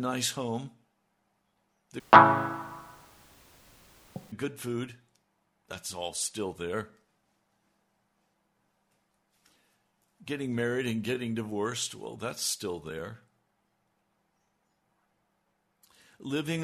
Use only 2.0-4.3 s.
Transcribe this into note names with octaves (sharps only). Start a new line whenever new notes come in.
A2 C#3 E3